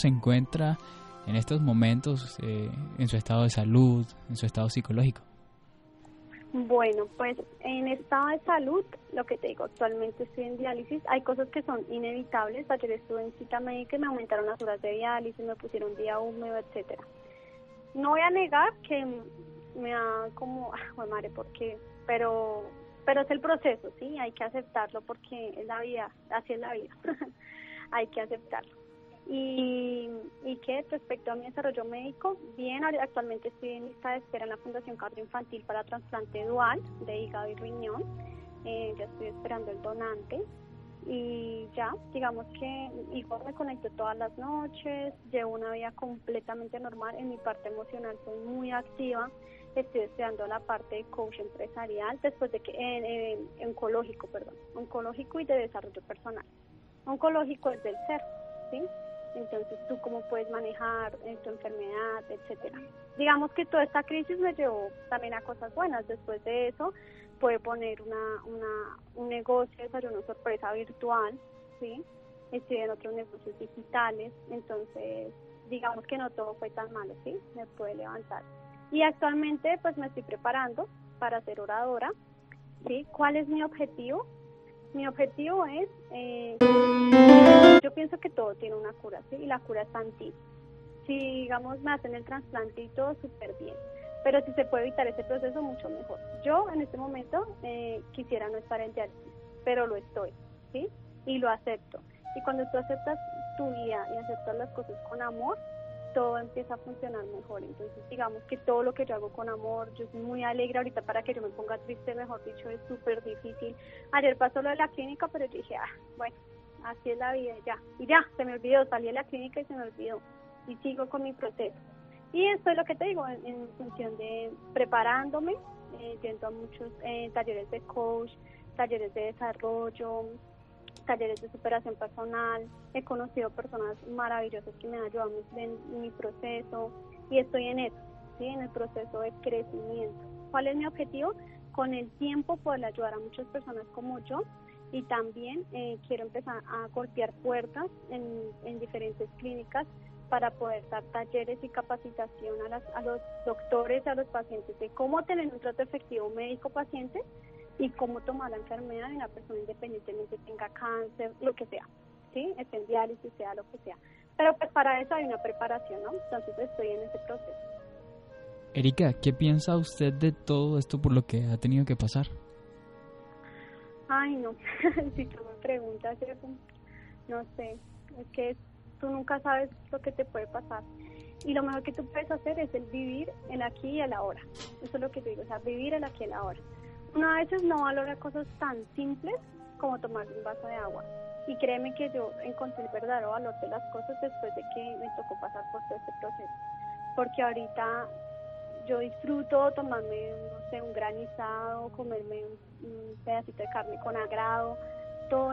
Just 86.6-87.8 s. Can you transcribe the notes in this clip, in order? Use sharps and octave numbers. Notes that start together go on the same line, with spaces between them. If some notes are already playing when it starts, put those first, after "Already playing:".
B3
C4
D4
E4
F4